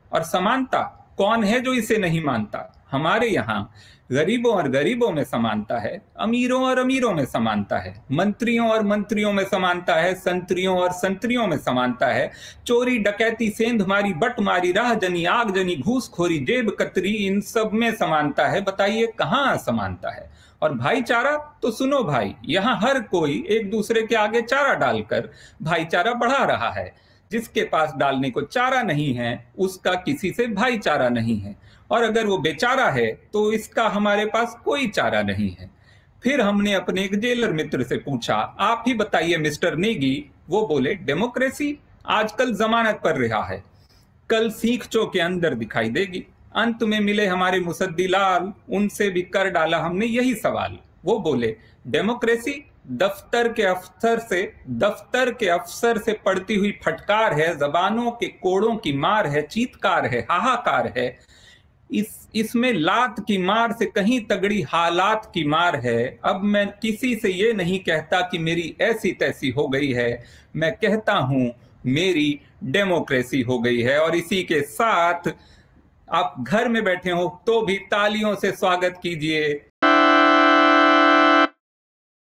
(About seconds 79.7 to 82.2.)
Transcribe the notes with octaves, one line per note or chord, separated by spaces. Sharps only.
D4 E4 C5 E5 F#5 G5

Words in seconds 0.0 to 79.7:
और समानता कौन है जो इसे नहीं मानता? हमारे यहाँ गरीबों और गरीबों में समानता है, अमीरों और अमीरों में समानता है, मंत्रियों और मंत्रियों में समानता है, संतरियों और संतरियों में समानता है। चोरी, डकैती सेंध मारी बट मारी राह जनी आग जनी घूसखोरी, जेब कतरी, इन सब में समानता है। बताइए कहाँ समानता है? और भाईचारा तो सुनो भाई, यहाँ हर कोई एक दूसरे के आगे चारा डालकर भाईचारा बढ़ा रहा है। जिसके पास डालने को चारा नहीं है, उसका किसी से भाईचारा नहीं है। और अगर वो बेचारा है तो इसका हमारे पास कोई चारा नहीं है। फिर हमने अपने एक जेलर मित्र से पूछा, आप ही बताइए मिस्टर नेगी। वो बोले, डेमोक्रेसी आजकल जमानत पर रहा है। कल सीख चो के अंदर दिखाई देगी। अंत में मिले हमारे मुसद्दी लाल उनसे भी कर डाला हमने यही सवाल। वो बोले, डेमोक्रेसी दफ्तर के अफसर से, दफ्तर के अफसर से पड़ती हुई फटकार है, जबानों के कोड़ों की मार है, चीतकार है, हाहाकार है। इस, इसमें लात की मार से कहीं तगड़ी हालात की मार है। अब मैं किसी से ये नहीं कहता कि मेरी ऐसी तैसी हो गई है। मैं कहता हूँ, मेरी डेमोक्रेसी हो गई है और इसी के साथ आप घर में बैठे हो तो भी तालियों से स्वागत कीजिए